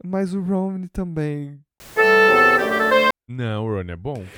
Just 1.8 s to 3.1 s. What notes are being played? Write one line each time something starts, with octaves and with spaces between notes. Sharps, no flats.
A2 E3 G3 A4
E2 C3 F#3 B3
F#2 D3 A3 G4
G4
A4
D3 A3 C5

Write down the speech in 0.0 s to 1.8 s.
Mas o Ron também.